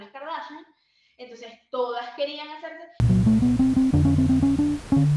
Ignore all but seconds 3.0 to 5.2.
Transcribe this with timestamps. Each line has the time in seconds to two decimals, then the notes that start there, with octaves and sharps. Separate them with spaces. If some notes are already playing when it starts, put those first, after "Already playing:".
Already playing: C2 A#2
3.09 F#3
3.26 A3
3.42 B3
3.59 C4
3.76 C4
3.93 F2 D3 D4
4.05 C#4
4.18 C4
4.29 C4
4.42 C#4
4.59 D4
4.92 D3 C#4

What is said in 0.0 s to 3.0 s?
las Kardashian. Entonces todas querían hacerse.